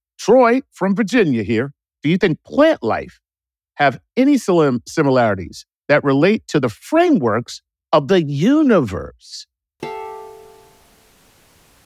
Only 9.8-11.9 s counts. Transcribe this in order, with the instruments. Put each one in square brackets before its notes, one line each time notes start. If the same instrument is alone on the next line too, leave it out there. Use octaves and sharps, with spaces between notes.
[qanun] G4 A4 E5 F5